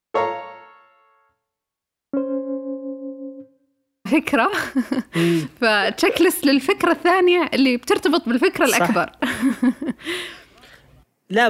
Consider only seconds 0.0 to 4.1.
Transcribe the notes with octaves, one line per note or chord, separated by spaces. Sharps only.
A4 C#5 F5 A#5 C#6
C#4 C5